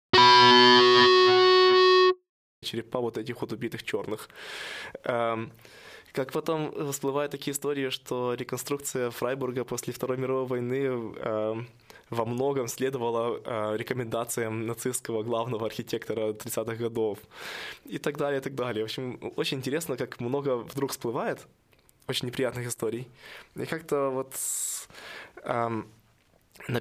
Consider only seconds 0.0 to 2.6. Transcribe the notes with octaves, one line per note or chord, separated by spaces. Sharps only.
F#4 B5